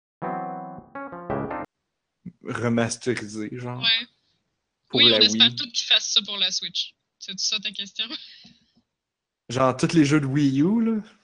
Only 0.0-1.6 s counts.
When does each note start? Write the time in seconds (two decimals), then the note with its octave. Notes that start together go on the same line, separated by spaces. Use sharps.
0.22 E3 F#3 B3 C4
0.95 C#4
1.12 F3
1.30 C#2 A2 C#3 G#3 G4 E5
1.51 C4 D4 D#4 F4 A4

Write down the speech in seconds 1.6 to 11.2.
remasterisée, genre. Ouais. Pour oui, la on espère tous qu'ils fassent ça pour la Switch. C'est ça ta question? Genre tous les jeux de Wii U, là.